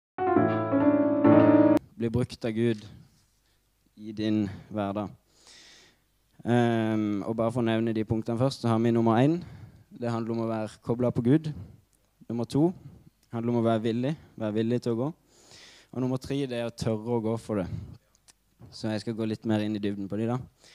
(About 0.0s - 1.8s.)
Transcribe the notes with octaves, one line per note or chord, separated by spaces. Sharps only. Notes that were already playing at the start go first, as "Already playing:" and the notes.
F#4
F4
A2 E3 E4
C#4
D4
A2 E3 D4
D#4
D4